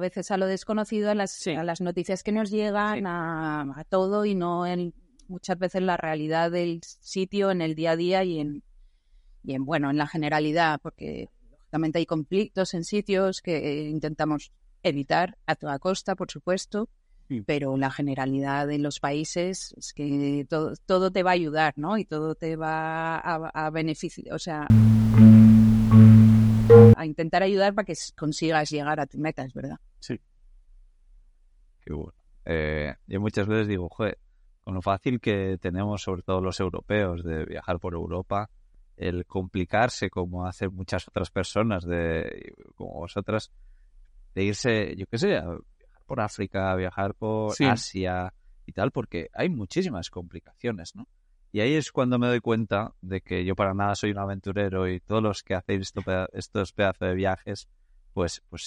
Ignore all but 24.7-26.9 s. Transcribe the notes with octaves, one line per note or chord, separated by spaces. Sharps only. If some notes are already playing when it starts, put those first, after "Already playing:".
Already playing: A2 A3
A2 A3
A2 A3
A2 A3 A#4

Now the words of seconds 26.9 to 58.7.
a intentar ayudar para que consigas llegar a tu meta, es verdad. Qué bueno. Eh, yo muchas veces digo, joder, con lo fácil que tenemos, sobre todo los europeos, de viajar por Europa, el complicarse como hacen muchas otras personas, de como vosotras, de irse, yo qué sé, a viajar por África, a viajar por Sí. Asia y tal, porque hay muchísimas complicaciones, ¿no? Y ahí es cuando me doy cuenta de que yo para nada soy un aventurero y todos los que hacéis esto estos pedazos de viajes, pues, pues